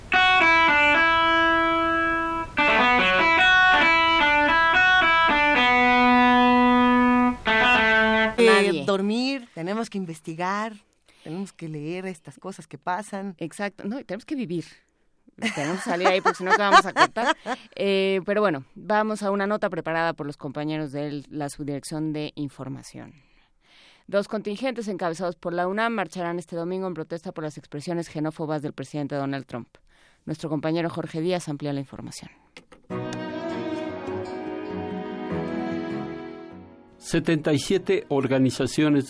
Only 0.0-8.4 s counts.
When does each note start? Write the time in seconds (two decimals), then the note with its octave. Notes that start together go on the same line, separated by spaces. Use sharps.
0.14 F#4
0.41 E4
0.68 D4
0.94 E4
2.58 D4
2.68 A3
2.78 B3
2.99 F#3
3.19 E4
3.39 F#4
3.73 D4
3.81 E4
4.20 D4
4.49 E4
4.75 F#4
5.02 E4
5.30 D4
5.56 B3
7.47 A3
7.61 B3
7.75 A3